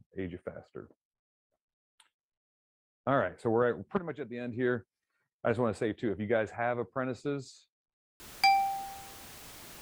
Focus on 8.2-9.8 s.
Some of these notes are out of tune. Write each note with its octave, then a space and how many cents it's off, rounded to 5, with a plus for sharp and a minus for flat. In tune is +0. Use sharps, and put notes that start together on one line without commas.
G5 +5